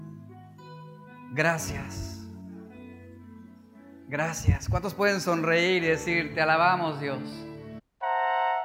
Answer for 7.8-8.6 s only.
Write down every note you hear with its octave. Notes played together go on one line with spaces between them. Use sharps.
C5 E5 F#5 A5 A#5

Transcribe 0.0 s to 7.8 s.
Gracias. Gracias. ¿Cuántos pueden sonreír y decir, te alabamos Dios?